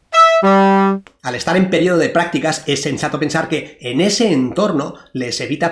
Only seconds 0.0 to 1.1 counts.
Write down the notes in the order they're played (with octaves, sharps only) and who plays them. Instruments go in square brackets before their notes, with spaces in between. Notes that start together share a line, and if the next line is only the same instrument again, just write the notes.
[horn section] E5
G3